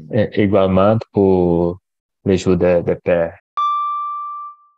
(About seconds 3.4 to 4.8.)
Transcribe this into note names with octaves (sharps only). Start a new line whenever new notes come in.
D6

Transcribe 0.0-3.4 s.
Et également pour les jours de, de père.